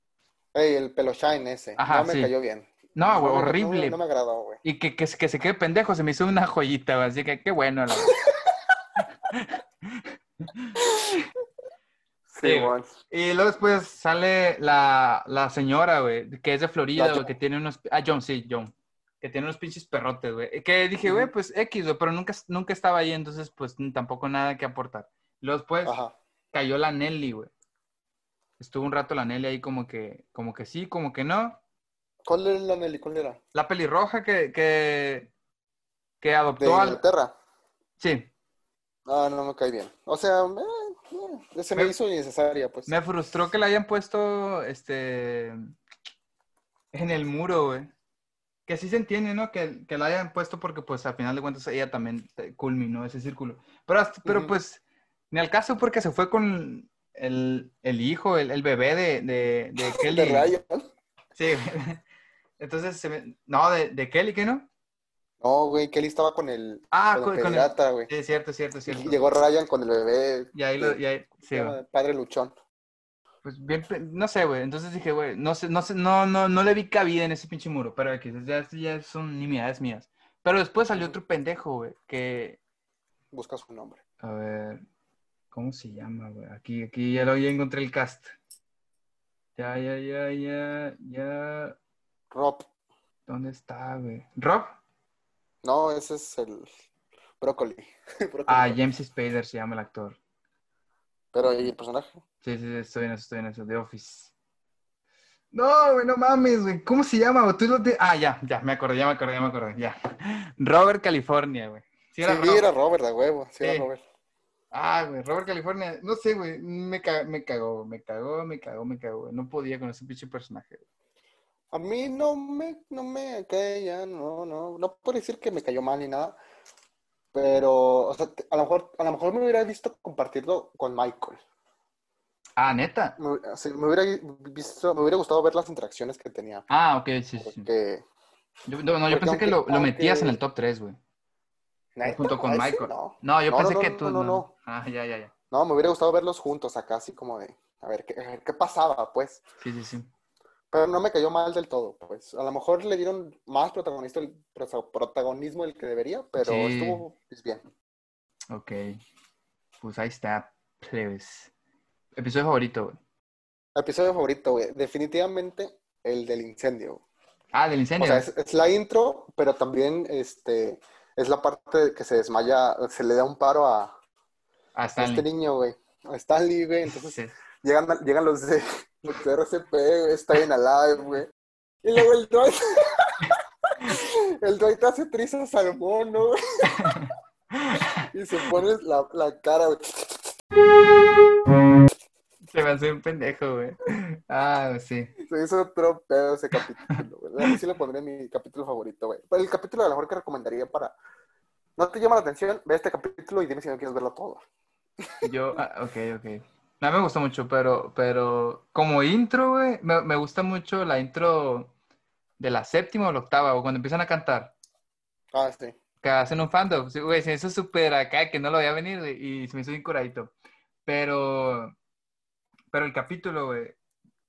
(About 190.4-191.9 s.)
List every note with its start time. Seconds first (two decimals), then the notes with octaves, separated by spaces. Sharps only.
190.53 G#4
191.48 C#3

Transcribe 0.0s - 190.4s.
Ey, el pelo shine ese. Ajá, no me sí. cayó bien. No, güey, horrible. No, me agradó, güey. Y que, que, se- que se quede pendejo, se me hizo una joyita, güey, así que qué bueno. la Sí, Sí, güey. Y luego después sale la, la señora, güey, que es de Florida, La güey, John. que tiene unos... Ah, John, sí, John. Que tiene unos pinches perrotes, güey. Que dije, güey, pues X, güey, pero nunca, nunca estaba ahí, entonces, pues, tampoco nada que aportar. Luego después Ajá. cayó la Nelly, güey. Estuvo un rato la Nelly ahí como que, como que sí, como que no. ¿Cuál era la Nelly? ¿Cuál era? La pelirroja que, que, que ¿De adoptó al... Inglaterra? Sí, Ah, no me cae bien. O sea, eh, eh, se me Me- hizo innecesaria, pues. me frustró que la hayan puesto, este, en el muro, güey. Que sí se entiende, ¿no? Que, que la hayan puesto porque, pues, al final de cuentas, ella también te- culminó ese círculo. Pero, hasta- pero pues, ni al caso porque se fue con el, el hijo, el, el bebé de, de, de Kelly. De Ryan. Sí. Entonces, no, de, de Kelly, ¿qué no? No, güey, Kelly estaba con el, Ah, con el con el... pediatra, güey. Sí, cierto, cierto, Y cierto. llegó Ryan con el bebé. Y ahí lo, y ahí, sí. Padre Luchón. Pues bien, no sé, güey. Entonces dije, güey, no sé, no sé, no, no, no le vi cabida en ese pinche muro, pero que ya, ya son nimiedades mías. Pero después salió otro pendejo, güey, que, Busca su nombre. a ver, ¿cómo se llama, güey? Aquí, aquí ya lo ya encontré el cast. Ya, ya, ya, ya, ya. Rob. ¿Dónde está, güey? ¿Rob? No, ese es el Brócoli. Ah. James Spader se llama el actor. Pero, ¿y el personaje? Sí, sí, sí, estoy en eso, estoy en eso, The Office. No, güey, no mames, güey. ¿Cómo se llama? Tú lo te- Ah, ya, ya, me acordé, ya me acordé, ya me acordé, ya. Robert California, güey. Sí, Sí, era era, Robert. Robert, de huevo. Sí, Sí. era Robert. Ah, güey, Robert California. No sé, güey. Me, ca- me cagó, me cagó, me cagó, me cagó, güey. No podía con ese pinche personaje. güey. A mí no me, no me cae ya, no, no. No puedo decir que me cayó mal ni nada. Pero, o sea, a lo mejor, a lo mejor me hubiera visto compartirlo con Michael. Ah, neta. Me, hu- sí, me hubiera visto, me hubiera gustado ver las interacciones que tenía. Ah, ok, sí, sí. Yo, no, no, yo pensé que lo, lo metías en el top 3, güey. Junto con. Michael. No. No, yo No, pensé no, que tú. no, no. Ah, ya, ya, ya. No, me hubiera gustado verlos juntos acá, así como de, a ver, ¿qué, a ver, ¿qué pasaba, pues? Sí, sí, sí. Pero no me cayó mal del todo, pues. A lo mejor le dieron más protagonista, prosa- protagonismo del que debería, pero Sí. estuvo pues, bien. Ok. Pues ahí está, plebes. Episodio favorito, güey. Episodio favorito, güey. Definitivamente el del incendio. Ah, del O incendio. sea, es, es la intro, pero también este, es la parte que se desmaya, se le da un paro a, A a este niño, güey. A Stanley, güey. Entonces Sí. llegan, llegan los de, los de RCP, güey, está bien alive, güey. Y luego el Dwight. el Dwight hace trizas al mono, güey. Y se pone la, la cara, güey.